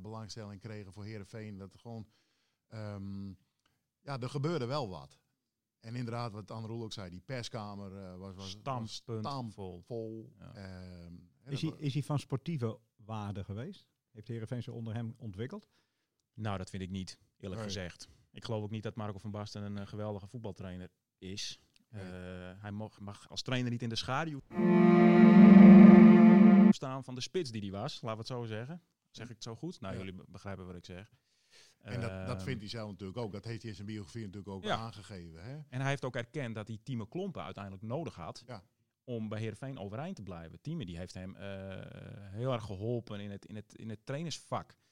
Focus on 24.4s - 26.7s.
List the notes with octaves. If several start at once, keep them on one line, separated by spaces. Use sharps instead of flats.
F3 G3 A3